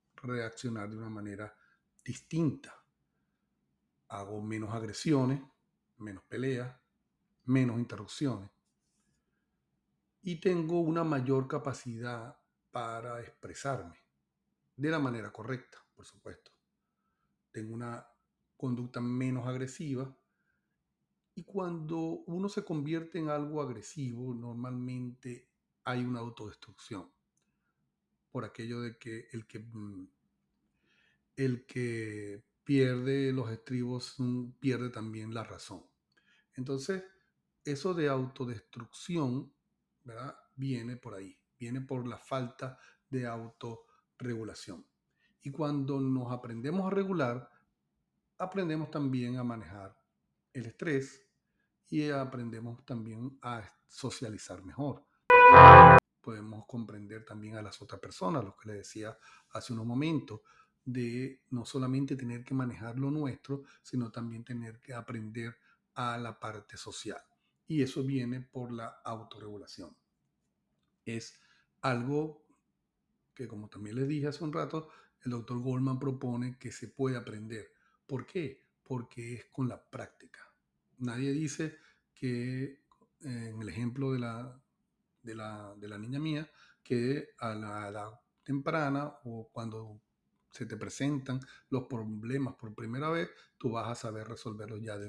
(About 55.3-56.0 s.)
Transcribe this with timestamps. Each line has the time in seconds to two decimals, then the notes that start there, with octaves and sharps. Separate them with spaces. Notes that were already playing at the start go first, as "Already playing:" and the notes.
Already playing: B4
55.50 F2 C3 E3